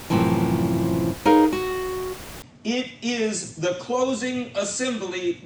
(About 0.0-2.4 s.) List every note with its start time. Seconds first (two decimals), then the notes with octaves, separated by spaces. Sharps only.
0.10 F#2 A2 C3 E3 F3
1.25 D#4 G#4 A#4 B4 C#5 F5
1.53 F#4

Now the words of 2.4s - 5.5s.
It is the closing assembly.